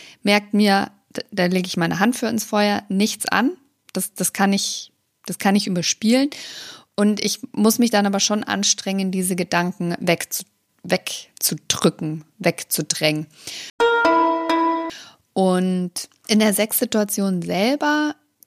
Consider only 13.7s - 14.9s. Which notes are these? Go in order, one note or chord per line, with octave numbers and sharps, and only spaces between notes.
A#4
E4
E4